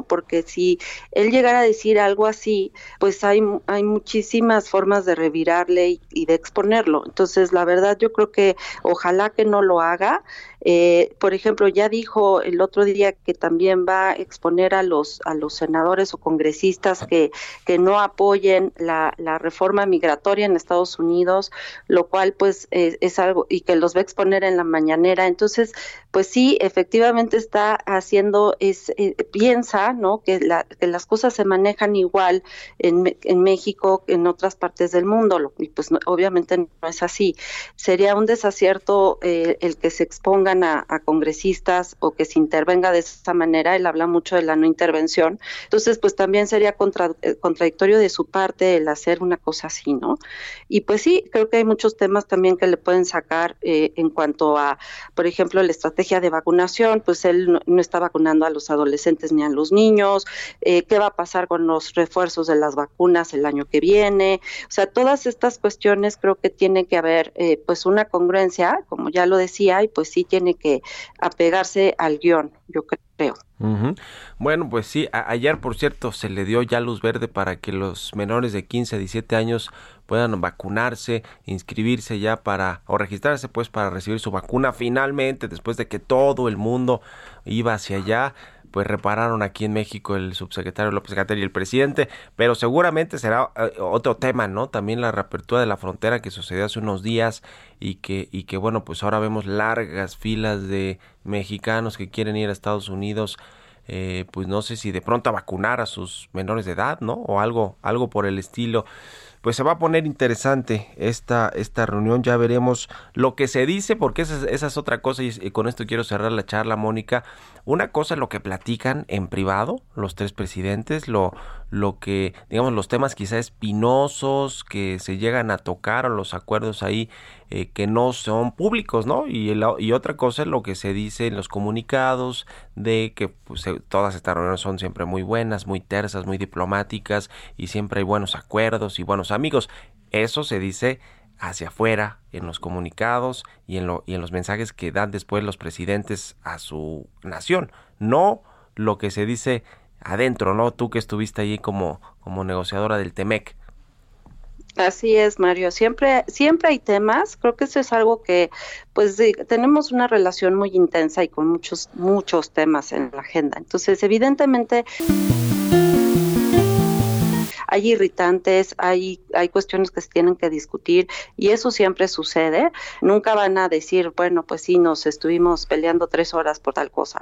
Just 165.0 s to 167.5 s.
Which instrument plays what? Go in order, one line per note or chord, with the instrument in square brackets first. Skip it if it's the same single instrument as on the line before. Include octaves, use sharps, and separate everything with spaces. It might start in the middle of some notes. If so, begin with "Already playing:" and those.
Already playing: [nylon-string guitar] E4
[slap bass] G3 D4
A#2
G3 D4
[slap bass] E3 [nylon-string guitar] F4
[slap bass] A#3 C#4
E3
A#3 C#4
[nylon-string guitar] F4
[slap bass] A2 [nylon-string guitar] G4
[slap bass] E3 A3
A2
E3 A3
[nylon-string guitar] A#4